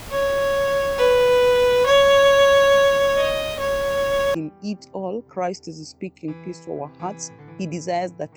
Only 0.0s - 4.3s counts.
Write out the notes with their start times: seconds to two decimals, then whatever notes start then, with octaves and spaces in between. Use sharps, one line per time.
0.12 C#5
0.98 B4
1.86 C#5
3.17 D#5
3.59 C#5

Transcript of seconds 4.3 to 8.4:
in it all, Christ is speaking peace to our hearts. He desires that